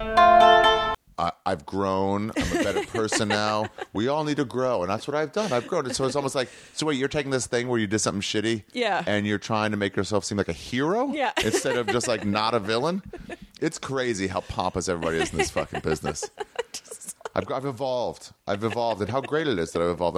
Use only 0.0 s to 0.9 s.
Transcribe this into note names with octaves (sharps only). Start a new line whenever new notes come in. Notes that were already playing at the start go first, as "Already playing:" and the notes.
Already playing: A3
F4
A4
A4